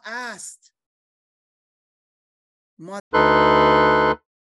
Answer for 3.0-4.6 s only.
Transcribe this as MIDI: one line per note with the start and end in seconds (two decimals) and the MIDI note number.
3.14 4.12 38
3.14 4.12 63
3.14 4.12 69
3.14 4.12 71
3.14 4.12 84
3.14 4.12 90